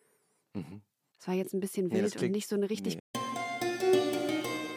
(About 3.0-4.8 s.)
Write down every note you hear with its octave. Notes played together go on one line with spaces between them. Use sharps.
C4
F5
F4
F#4
D4
F3
D#4
C5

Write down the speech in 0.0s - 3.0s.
Mhm. Es war jetzt ein bisschen Nee, das wild und klingt- nicht so eine richtig nee.